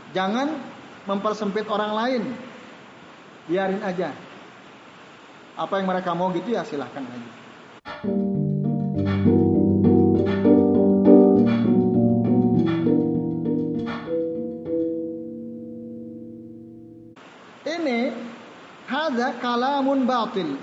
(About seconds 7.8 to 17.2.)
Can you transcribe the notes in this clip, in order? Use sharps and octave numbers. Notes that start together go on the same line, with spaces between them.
G3 A#3
D3
G3 A#3
G2
E3 B3 F#4 A#4
G2
E3 B3 F#4 A#4
G3
B3 D4 G4 A#4
G3
B3 D4 G4 A#4
A#2
F#3 B3 F#4
A#2
F#3 B3 F#4
E3
B3 D4 A#4
E3
B3 D4 A#4
A#3
E4 B4
A#3
E4 B4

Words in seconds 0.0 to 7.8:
Jangan mempersempit orang lain. Biarin aja. Apa yang mereka mau gitu ya silahkan aja.